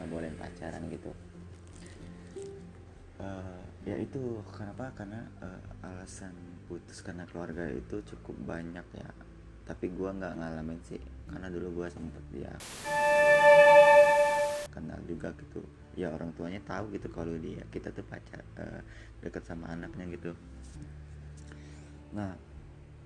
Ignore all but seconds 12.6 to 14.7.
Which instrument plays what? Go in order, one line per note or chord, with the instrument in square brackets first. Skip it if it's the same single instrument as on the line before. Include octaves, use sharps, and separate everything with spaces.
[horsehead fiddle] D5 A5